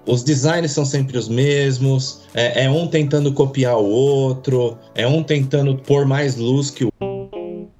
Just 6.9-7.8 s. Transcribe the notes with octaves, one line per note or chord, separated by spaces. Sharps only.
B1 G3
F3 G#3